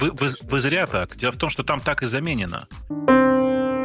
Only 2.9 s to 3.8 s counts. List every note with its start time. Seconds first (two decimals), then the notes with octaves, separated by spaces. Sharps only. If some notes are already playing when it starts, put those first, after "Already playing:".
Already playing: D#3 D4
3.08 C4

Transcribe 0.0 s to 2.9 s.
Вы, вы, вы зря так. Дело в том, что там так и заменено.